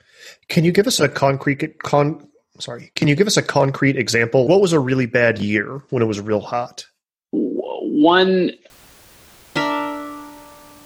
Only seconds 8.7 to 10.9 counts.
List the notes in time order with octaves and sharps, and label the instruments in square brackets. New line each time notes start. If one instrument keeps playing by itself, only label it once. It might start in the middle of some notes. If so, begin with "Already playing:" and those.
[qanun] D4 A#4 E5